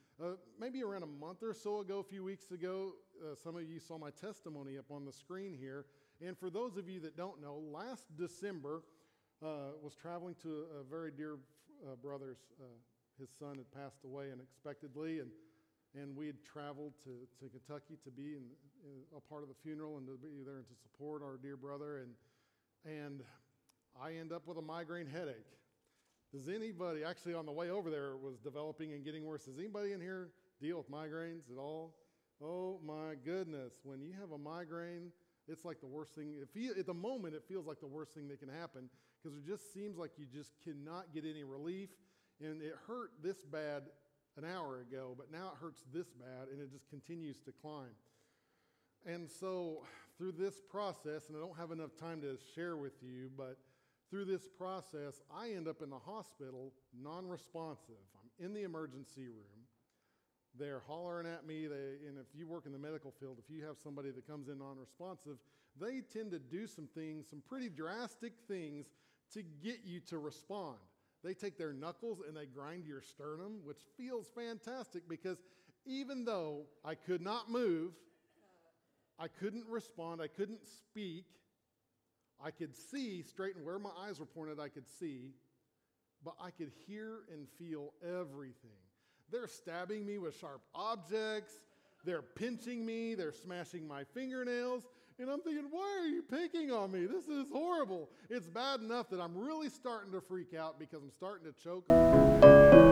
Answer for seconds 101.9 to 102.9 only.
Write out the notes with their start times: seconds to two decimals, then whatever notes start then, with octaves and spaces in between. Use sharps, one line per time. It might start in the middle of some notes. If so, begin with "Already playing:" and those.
Already playing: E3 B3 E5
102.12 C#2
102.42 C#2 D5
102.72 E3 C#5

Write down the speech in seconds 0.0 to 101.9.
Uh, maybe around a month or so ago, a few weeks ago, uh, some of you saw my testimony up on the screen here. And for those of you that don't know, last December uh, was traveling to a, a very dear uh, brother's. Uh, his son had passed away unexpectedly, and and we had traveled to, to Kentucky to be in, in, a part of the funeral and to be there and to support our dear brother. And, and I end up with a migraine headache. Does anybody, actually on the way over there, was developing and getting worse. Does anybody in here deal with migraines at all? Oh my goodness. When you have a migraine, it's like the worst thing. It feel, at the moment, it feels like the worst thing that can happen because it just seems like you just cannot get any relief. And it hurt this bad an hour ago, but now it hurts this bad and it just continues to climb. And so, through this process, and I don't have enough time to share with you, but through this process, I end up in the hospital non responsive. I'm in the emergency room. They're hollering at me. They, and if you work in the medical field, if you have somebody that comes in non responsive, they tend to do some things, some pretty drastic things to get you to respond. They take their knuckles and they grind your sternum, which feels fantastic because even though I could not move, I couldn't respond, I couldn't speak, I could see straight and where my eyes were pointed, I could see, but I could hear and feel everything. They're stabbing me with sharp objects. They're pinching me. They're smashing my fingernails. And I'm thinking, why are you picking on me? This is horrible. It's bad enough that I'm really starting to freak out because I'm starting to choke